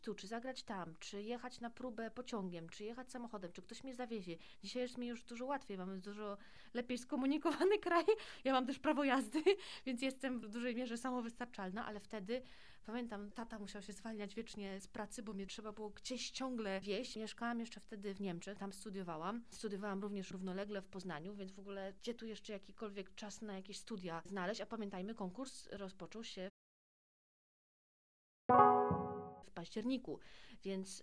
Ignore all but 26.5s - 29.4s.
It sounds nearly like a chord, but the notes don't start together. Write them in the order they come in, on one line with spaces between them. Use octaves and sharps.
B3 C#5 G#4